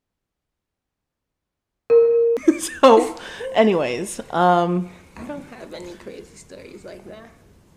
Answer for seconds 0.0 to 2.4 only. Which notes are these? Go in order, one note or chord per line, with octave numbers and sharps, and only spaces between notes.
A#4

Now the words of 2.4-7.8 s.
so anyways um I don't have any crazy stories like that.